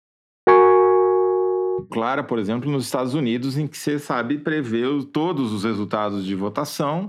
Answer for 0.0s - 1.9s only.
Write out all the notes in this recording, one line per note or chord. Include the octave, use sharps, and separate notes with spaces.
F#4 A#4 G#5 C#6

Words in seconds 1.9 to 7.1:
clara, por exemplo, nos Estados Unidos, em que você sabe prever todos os resultados de votação